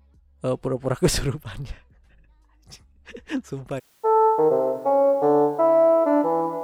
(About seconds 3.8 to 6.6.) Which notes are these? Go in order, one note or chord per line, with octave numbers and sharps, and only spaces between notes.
A4
D#3
C3
C#4
D3
E4
D4
E3